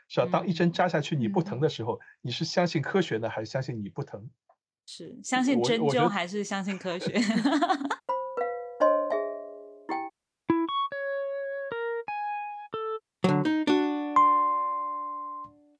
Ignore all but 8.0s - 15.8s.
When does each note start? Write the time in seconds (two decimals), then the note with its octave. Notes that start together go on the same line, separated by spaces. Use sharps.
8.09 C5 B5
8.37 B4 F5
8.80 D4 C5 C#5 D#5 G#5 C6
9.10 G#4 E5 G#5
9.89 E4 G4 G5 G#5
10.50 E4
10.69 C#6
10.92 C#5
11.72 A#4
12.08 G#5
12.74 A4
13.24 D3 F#3
13.45 D#4
13.67 D4 F#4
14.16 C6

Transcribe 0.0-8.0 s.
是吧？当一针扎下去你不疼的时候，你是相信科学呢，还是相信你不疼？是相信针灸还是相信科学？